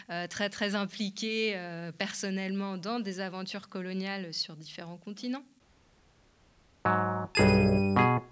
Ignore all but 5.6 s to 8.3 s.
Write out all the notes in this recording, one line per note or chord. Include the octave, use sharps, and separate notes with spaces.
G#2 F#3
B1 G2 G#4 A5 D#7
B2 G#4